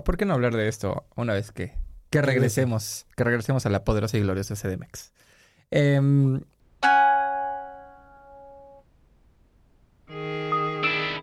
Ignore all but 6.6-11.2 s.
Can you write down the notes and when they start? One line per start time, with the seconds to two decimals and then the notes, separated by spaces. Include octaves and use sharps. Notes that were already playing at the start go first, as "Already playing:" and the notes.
6.83 C#4 F#5 G#5
10.12 D#3 G#4
10.52 D#6
10.84 D4 E4 E6 D7 E7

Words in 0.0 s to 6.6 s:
¿Por qué no hablar de esto una vez que, que regresemos, que regresemos a la poderosa y gloriosa CDMX? Em,